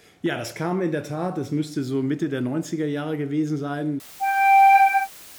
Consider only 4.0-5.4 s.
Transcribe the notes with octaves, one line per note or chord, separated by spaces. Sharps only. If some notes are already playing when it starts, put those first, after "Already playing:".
G5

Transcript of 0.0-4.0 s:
Ja, das kam in der Tat, das müsste so Mitte der 90er Jahre gewesen sein.